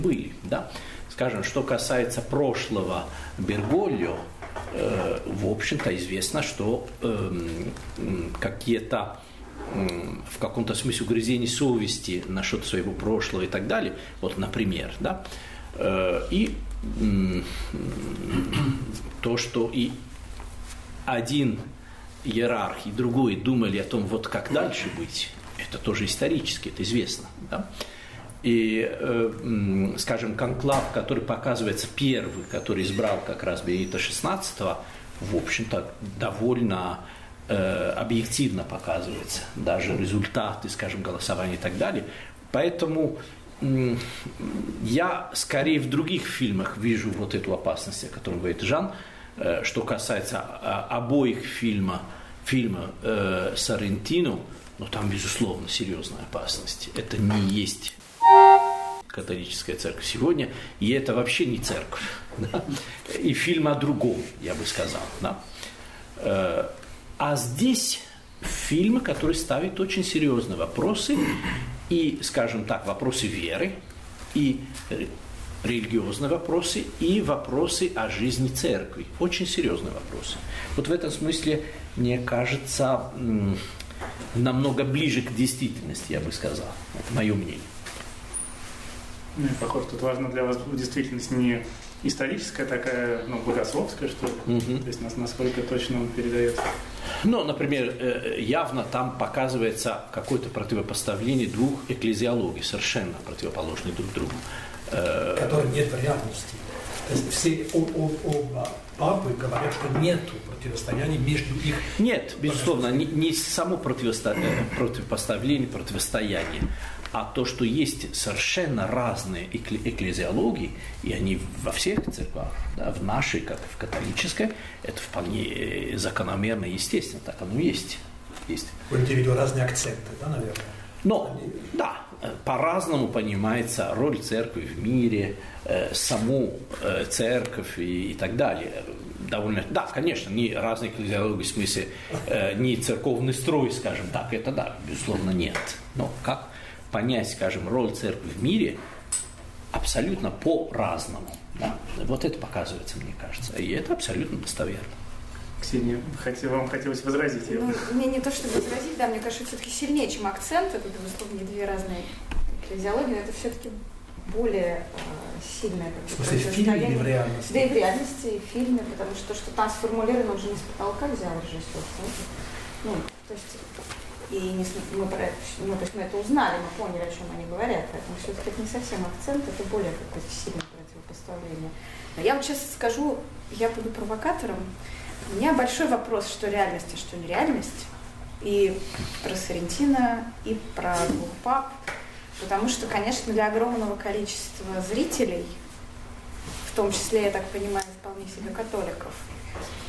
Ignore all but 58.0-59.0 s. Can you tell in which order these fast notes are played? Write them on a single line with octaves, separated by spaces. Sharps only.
A#5 G5 G4 F5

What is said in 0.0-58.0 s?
были. Да? Скажем, что касается прошлого Бергольо, э, в общем-то известно, что э, какие-то в каком-то смысле угрызений совести насчет своего прошлого и так далее, вот, например, да, и то, что и один иерарх и другой думали о том, вот как дальше быть, это тоже исторически, это известно. Да? И, э, скажем, конклав, который показывается первый, который избрал как раз Бенита XVI, в общем-то, довольно э, объективно показывается, даже результаты, скажем, голосования и так далее. Поэтому я скорее в других фильмах вижу вот эту опасность, о которой говорит Жан, э, что касается а, обоих фильма, фильма э, Сарентино, но там, безусловно, серьезная опасность. Это не есть